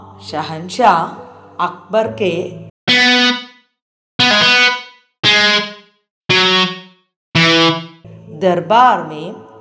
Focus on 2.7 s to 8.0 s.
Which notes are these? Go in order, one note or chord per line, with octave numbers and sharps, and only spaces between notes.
B3
B3
G#3
B3
G#3
F#3
E3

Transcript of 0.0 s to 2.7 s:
ഷഹൻഷാ अकबर के